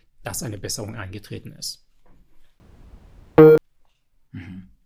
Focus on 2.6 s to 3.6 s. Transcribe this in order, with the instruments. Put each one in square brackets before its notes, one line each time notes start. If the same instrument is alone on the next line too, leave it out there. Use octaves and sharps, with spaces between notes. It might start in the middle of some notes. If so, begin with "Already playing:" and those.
[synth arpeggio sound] D#3 [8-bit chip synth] A#4